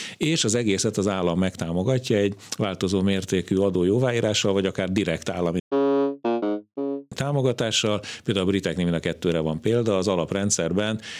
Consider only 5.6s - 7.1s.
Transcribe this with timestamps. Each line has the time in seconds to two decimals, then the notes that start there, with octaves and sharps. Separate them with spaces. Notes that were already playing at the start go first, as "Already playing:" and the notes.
5.72 C#3
6.25 A#2
6.42 G#2
6.77 C#3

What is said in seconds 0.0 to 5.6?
és az egészet az állam megtámogatja egy változó mértékű adó jóváírással, vagy akár direkt állami